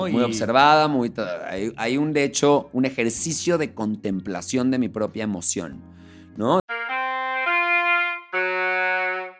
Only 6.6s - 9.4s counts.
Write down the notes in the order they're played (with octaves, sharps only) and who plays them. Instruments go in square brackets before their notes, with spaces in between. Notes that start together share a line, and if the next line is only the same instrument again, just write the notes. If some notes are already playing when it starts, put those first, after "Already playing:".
[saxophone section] A#3
C4
F4
F#3